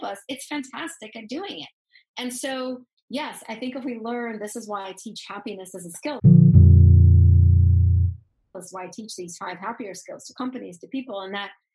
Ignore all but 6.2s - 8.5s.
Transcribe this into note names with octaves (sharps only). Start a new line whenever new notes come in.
A#2 D3 F3
F2 A#2 D3 G3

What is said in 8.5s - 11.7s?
This is why I teach these five happier skills to companies, to people, and that